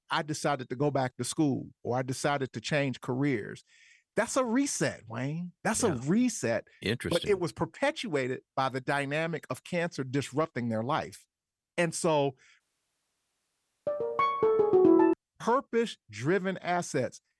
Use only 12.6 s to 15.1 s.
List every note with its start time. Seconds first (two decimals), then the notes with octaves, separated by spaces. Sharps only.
13.87 D5
14.00 A#4
14.19 C#6
14.43 A4
14.59 G#4
14.73 F#4
14.85 E4
14.99 A5